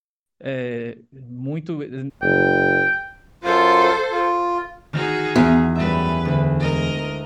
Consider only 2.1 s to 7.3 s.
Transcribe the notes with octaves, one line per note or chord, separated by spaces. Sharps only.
F#1 G5
F#2 F4 A4 C5
F4
D#3 D#4 F#4 G#4 F6
E2
F#2 G3 B4 E5
D2
G#3 A#4 D#5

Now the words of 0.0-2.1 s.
é, muito.